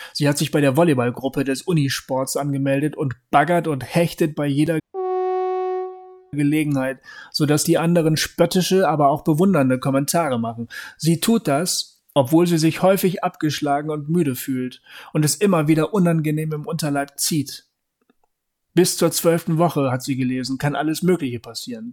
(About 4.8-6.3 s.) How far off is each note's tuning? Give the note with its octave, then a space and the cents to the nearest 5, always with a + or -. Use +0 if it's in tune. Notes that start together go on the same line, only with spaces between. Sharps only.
F#4 +5